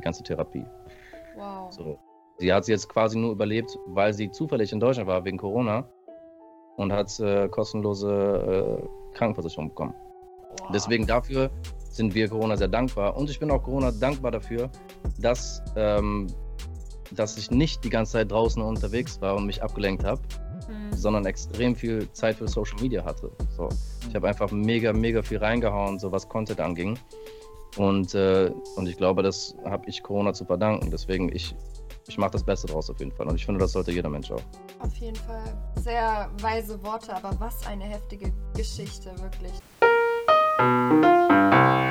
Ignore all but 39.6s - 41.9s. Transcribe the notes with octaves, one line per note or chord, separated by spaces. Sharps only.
A#4
D#5
B2
D#3
F4
G2
C2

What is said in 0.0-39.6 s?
ganze Therapie. Wow. So. Sie hat sie jetzt quasi nur überlebt, weil sie zufällig in Deutschland war wegen Corona und hat äh, kostenlose äh, Krankenversicherung bekommen. Wow. Deswegen dafür sind wir Corona sehr dankbar. Und ich bin auch Corona dankbar dafür, dass, ähm, dass ich nicht die ganze Zeit draußen unterwegs war und mich abgelenkt habe, Mhm. sondern extrem viel Zeit für Social Media hatte. So. Ich habe einfach mega, mega viel reingehauen, so was Content anging. Und, äh, und ich glaube, das habe ich Corona zu verdanken. Deswegen, ich, ich mache das Beste draus auf jeden Fall. Und ich finde, das sollte jeder Mensch auch. Auf jeden Fall sehr weise Worte, aber was eine heftige Geschichte, wirklich.